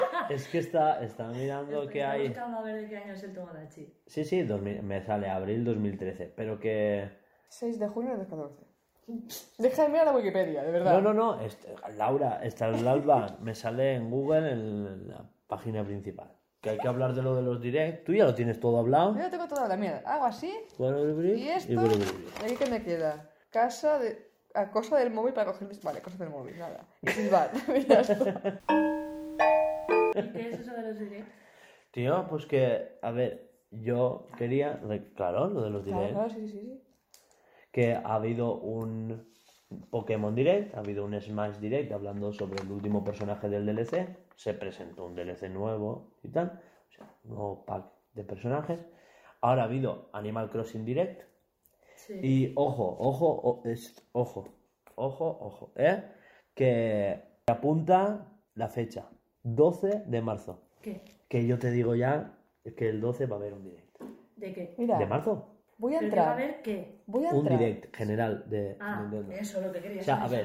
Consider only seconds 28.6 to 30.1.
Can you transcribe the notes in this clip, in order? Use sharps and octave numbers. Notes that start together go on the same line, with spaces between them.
D#4 D5 A#5
D#5 F5 G5 A5
F4 A4 A5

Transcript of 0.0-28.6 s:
es que está, está mirando que hay. buscando a ver de qué año es el Tomodachi. Sí, sí, 2000 me sale abril 2013. Pero que. 6 de junio de 2014. Deja de mirar la Wikipedia, de verdad. No, no, no. este- Laura, está el alba. Me sale en Google en la página principal. Que hay que hablar de lo de los directs. Tú ya lo tienes todo hablado. Yo tengo toda la mierda. Hago así. Y Y esto. y. ¿Y aquí qué me queda? Casa de. A cosa del móvil para coger. Vale, cosa del móvil, nada. Y silbar. ya está.